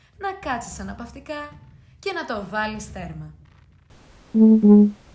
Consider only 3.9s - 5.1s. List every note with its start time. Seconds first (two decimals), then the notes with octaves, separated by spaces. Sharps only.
4.35 A3
4.63 G#3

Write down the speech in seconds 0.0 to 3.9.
να κάτσεις αναπαυτικά και να το βάλεις τέρμα.